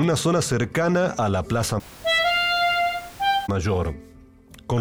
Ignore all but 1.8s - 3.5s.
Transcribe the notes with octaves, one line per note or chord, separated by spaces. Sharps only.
E5
F5
G5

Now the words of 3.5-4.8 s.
Mayor. Con